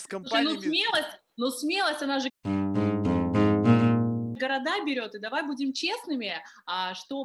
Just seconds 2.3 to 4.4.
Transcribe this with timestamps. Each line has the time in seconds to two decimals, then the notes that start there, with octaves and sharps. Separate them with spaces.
2.45 G2
2.75 G#2
3.05 F2
3.35 G#2
3.65 A#2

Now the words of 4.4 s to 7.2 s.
города берет, и давай будем честными, а, что